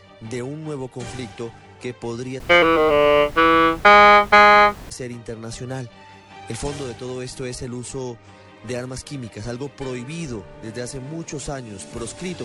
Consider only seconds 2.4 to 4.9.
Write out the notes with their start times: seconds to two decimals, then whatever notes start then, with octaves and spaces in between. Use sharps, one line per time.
2.49 F3
2.63 E3
2.77 D#3
2.90 D3
3.37 E3
3.85 G#3
4.32 G#3